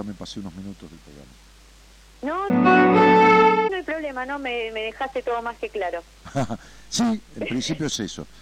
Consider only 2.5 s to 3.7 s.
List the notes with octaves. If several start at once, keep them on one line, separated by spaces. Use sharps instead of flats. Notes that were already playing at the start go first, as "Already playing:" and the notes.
Already playing: A2 F#3 B3 D4
F#4
A4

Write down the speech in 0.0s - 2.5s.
me pasé unos minutos del programa. No,